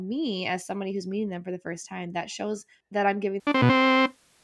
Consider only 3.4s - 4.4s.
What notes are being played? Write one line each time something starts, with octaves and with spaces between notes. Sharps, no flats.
D4
C4
B2
C4